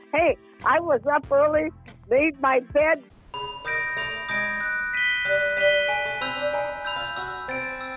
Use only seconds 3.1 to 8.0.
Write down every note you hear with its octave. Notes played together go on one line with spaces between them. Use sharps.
C#3 B5
D#3 D#6 G6 A#6 D7
A3 B5
G#3 D#6 G6 A#6 D7
F#6
B6 D#7 G7
G3 F#6
G3 B6 D#7 G7
A3 G#5
A3
C4 B5 E6 G6
D4
D#4 G#5
B5 E6 G6
F4
F#4 E6
C4 A6 D7
E6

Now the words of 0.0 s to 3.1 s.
hey, I was up early, made my bed,